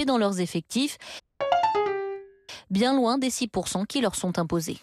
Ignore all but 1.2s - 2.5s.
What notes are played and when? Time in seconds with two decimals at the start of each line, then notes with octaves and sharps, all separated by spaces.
1.41 C#5
1.52 F5
1.63 A5
1.75 G#4
1.86 G4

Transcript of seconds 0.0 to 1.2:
dans leurs effectifs,